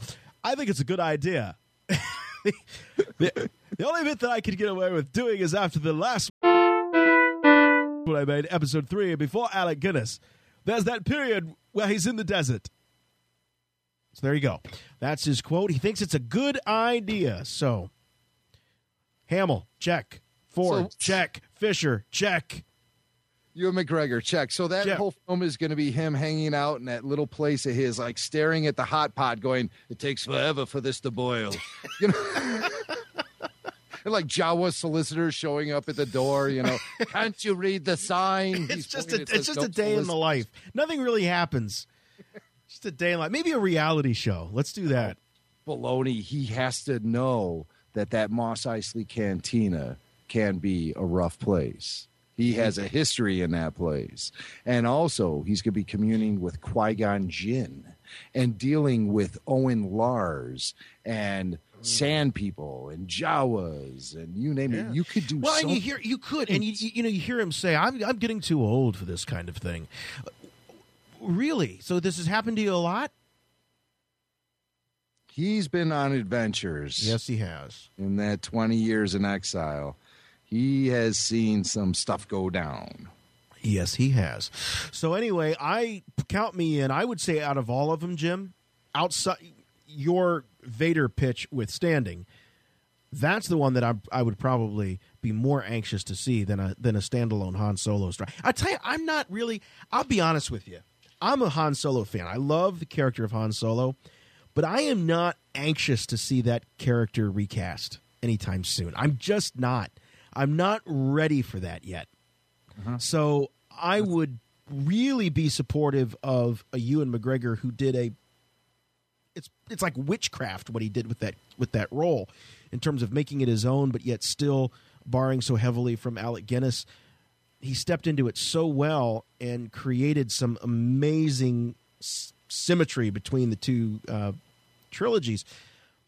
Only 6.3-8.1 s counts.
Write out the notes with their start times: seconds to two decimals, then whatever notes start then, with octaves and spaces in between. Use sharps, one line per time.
6.43 F4 A4
6.93 E4 B4
7.44 D4 B4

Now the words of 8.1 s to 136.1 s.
one I made, episode three, before Alec Guinness. There's that period where he's in the desert. So there you go. That's his quote. He thinks it's a good idea. So, Hamill, check. Ford, So- check. Fisher, check. Ewan McGregor, check. So that Yeah. whole film is going to be him hanging out in that little place of his, like staring at the hot pot, going, "It takes forever for this to boil." You know, and like Jawa solicitors showing up at the door. You know, can't you read the sign? It's He's just a, it's just a "Don't day in the life. Nothing really happens. A day in life. Maybe a reality show. Let's do that. baloney. He has to know that that Mos Eisley Cantina can be a rough place. He has a history in that place. And also, he's going to be communing with Qui Gon Jinn and dealing with Owen Lars and hmm. Sand People and Jawas and you name it. You could do Well, so and you hear you could, and you you know you hear him say, "I'm I'm getting too old for this kind of thing." Really? So this has happened to you a lot? He's been on adventures. Yes, he has. In that 20 years in exile, he has seen some stuff go down. Yes, he has. So anyway, I count me in. I would say out of all of them, Jim, outside your Vader pitch withstanding, that's the one that I I would probably be more anxious to see than a than a standalone Han Solo story. I tell you, I'm not really. I'll be honest with you. I'm a Han Solo fan. I love the character of Han Solo, but I am not anxious to see that character recast anytime soon. I'm just not. I'm not ready for that yet. Uh-huh. So I would really be supportive of a Ewan McGregor who did a it's it's like witchcraft what he did with that with that role in terms of making it his own but yet still borrowing so heavily from Alec Guinness. He stepped into it so well and created some amazing s- symmetry between the two uh, trilogies.